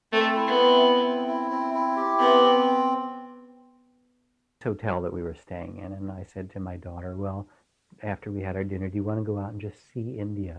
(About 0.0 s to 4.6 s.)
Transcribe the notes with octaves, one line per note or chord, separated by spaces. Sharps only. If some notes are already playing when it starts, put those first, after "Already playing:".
A3 C4
E4
B3
C4
E4
C4
E4
C4
E4
G4
B3 C4
C4